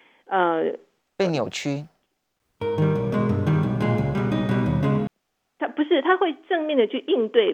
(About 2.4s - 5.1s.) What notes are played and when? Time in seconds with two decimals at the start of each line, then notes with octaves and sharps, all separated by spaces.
2.61 G#2 A#4
2.78 D#3 G3
2.95 B1
3.12 B2 G#3
3.29 G2
3.47 D#3 G3
3.63 B1
3.80 A#2 G#3
3.98 C#2
4.15 B2 G3
4.32 B1 D#4
4.49 B2 G3
4.66 D#2
4.83 C#3 G#3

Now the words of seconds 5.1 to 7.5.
他不是，他会正面的去应对。